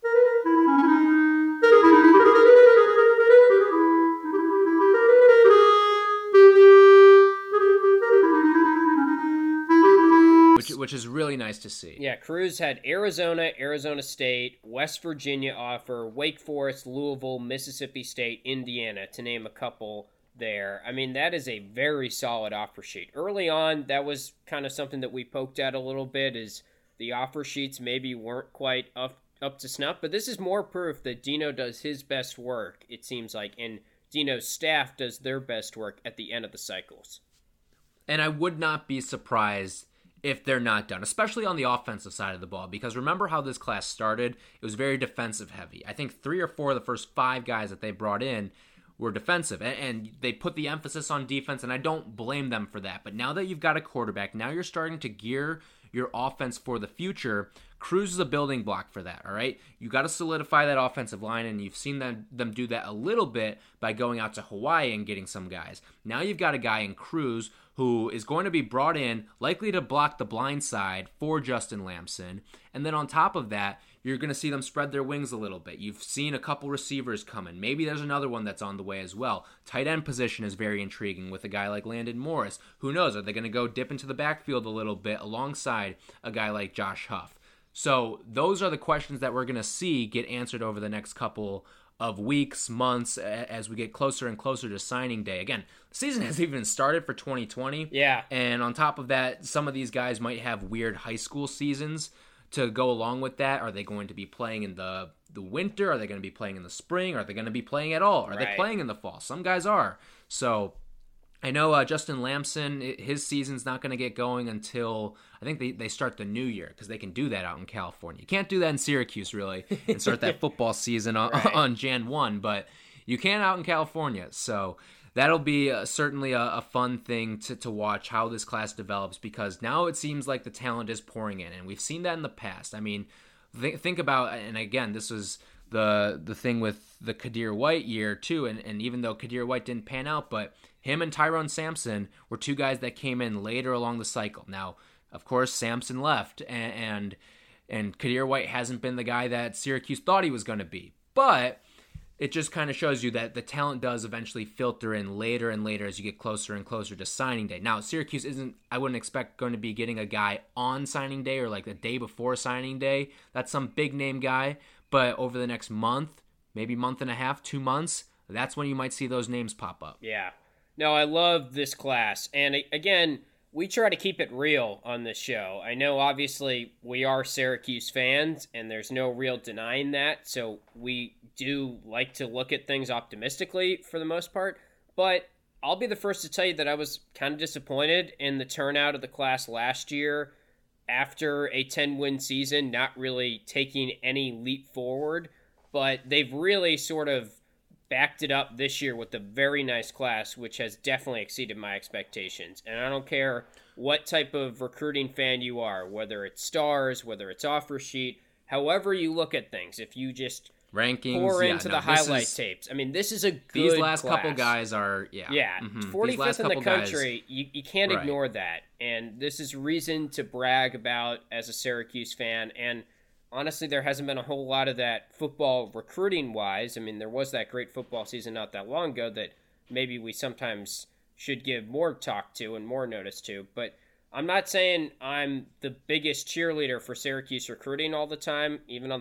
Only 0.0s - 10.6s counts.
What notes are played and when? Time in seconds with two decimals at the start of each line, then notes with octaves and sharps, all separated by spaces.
0.04 A#4
0.15 B4
0.25 A#4
0.45 E4
0.56 E4
0.67 C#4
0.77 C#4
0.83 E4
0.87 D#4
1.63 A#4
1.72 G#4
1.83 E4
1.93 D#4
2.03 E4
2.14 G4
2.20 A#4
2.24 G#4
2.34 A#4
2.45 B4
2.56 B4
2.66 A#4
2.77 G#4
2.87 G#4
2.97 A#4
3.08 A#4
3.18 A#4
3.29 B4
3.40 B4
3.50 G4
3.60 G#4
3.71 E4
4.24 D#4
4.33 G4
4.38 E4
4.51 G4
4.66 E4
4.80 G4
4.94 A#4
5.08 B4
5.21 B4
5.28 A#4
5.45 G4
5.50 G#4
6.34 G4
6.54 G4
7.53 G#4
7.60 G4
7.81 G4
8.01 A#4
8.12 G4
8.23 E4
8.33 D#4
8.44 D#4
8.54 E4
8.64 D#4
8.75 E4
8.86 D#4
8.96 C#4
9.06 D#4
9.17 D#4
9.69 E4
9.83 G4
9.97 E4
10.11 E4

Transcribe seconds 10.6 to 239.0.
which which is really nice to see. yeah, Cruz had Arizona, Arizona State, West Virginia offer, Wake Forest, Louisville, Mississippi State, Indiana, to name a couple there. I mean, that is a very solid offer sheet. Early on, that was kind of something that we poked at a little bit is the offer sheets maybe weren't quite up up to snuff, but this is more proof that Dino does his best work, it seems like, and Dino's staff does their best work at the end of the cycles. And I would not be surprised if they're not done, especially on the offensive side of the ball, because remember how this class started? It was very defensive heavy. I think three or four of the first five guys that they brought in were defensive, and, they put the emphasis on defense, and I don't blame them for that. But now that you've got a quarterback, now you're starting to gear your offense for the future. Cruz is a building block for that, all right? You got to solidify that offensive line, and you've seen them, them do that a little bit by going out to Hawaii and getting some guys. Now you've got a guy in Cruz who is going to be brought in, likely to block the blind side for Justin Lamson. And then on top of that, you're going to see them spread their wings a little bit. You've seen a couple receivers coming. Maybe there's another one that's on the way as well. Tight end position is very intriguing with a guy like Landon Morris. Who knows? Are they going to go dip into the backfield a little bit alongside a guy like Josh Huff? So those are the questions that we're going to see get answered over the next couple of weeks, months, as we get closer and closer to signing day. Again, the season hasn't even started for 2020. Yeah. And on top of that, some of these guys might have weird high school seasons to go along with that. Are they going to be playing in the the winter? Are they going to be playing in the spring? Are they going to be playing at all? Are right. they playing in the fall? Some guys are. So I know uh, Justin Lamson, his season's not going to get going until I think they, they start the new year because they can do that out in California. You can't do that in Syracuse, really, and start that football season on, right. on Jan 1, but you can out in California. So that'll be uh, certainly a, a, fun thing to, to watch how this class develops because now it seems like the talent is pouring in, and we've seen that in the past. I mean, th- think about, and again, this was the the thing with the Qadir White year too, and, and even though Qadir White didn't pan out, but him and Tyrone Sampson were two guys that came in later along the cycle. Now, of course, Sampson left, and and, and Qadir White hasn't been the guy that Syracuse thought he was going to be, but it just kind of shows you that the talent does eventually filter in later and later as you get closer and closer to signing day. Now, Syracuse isn't, I wouldn't expect going to be getting a guy on signing day or like the day before signing day. That's some big name guy. But over the next month, maybe month and a half, two months, that's when you might see those names pop up. Yeah. No, I love this class. And again, we try to keep it real on this show. I know, obviously, we are Syracuse fans, and there's no real denying that. So we do like to look at things optimistically for the most part. But I'll be the first to tell you that I was kind of disappointed in the turnout of the class last year after a 10 win season, not really taking any leap forward, but they've really sort of backed it up this year with a very nice class, which has definitely exceeded my expectations. And I don't care what type of recruiting fan you are, whether it's stars, whether it's offer sheet, however you look at things, if you just rankings pour yeah, into no, the highlight is, tapes. I mean, this is a good These last class. couple guys are yeah. Yeah, mm-hmm. 45th in the country. Guys, you, you can't right. ignore that. And this is reason to brag about as a Syracuse fan and honestly there hasn't been a whole lot of that football recruiting wise. I mean, there was that great football season not that long ago that maybe we sometimes should give more talk to and more notice to, but I'm not saying I'm the biggest cheerleader for Syracuse recruiting all the time, even on